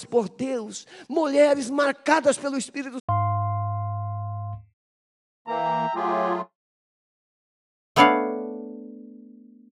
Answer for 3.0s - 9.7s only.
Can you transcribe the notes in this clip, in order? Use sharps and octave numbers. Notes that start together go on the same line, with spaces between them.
G#2 F5 C6
E3 A#3 E5 G5 A#5
F#3 A3 F4 G4 G#4
A3 B3 D4 C#5 D5 F5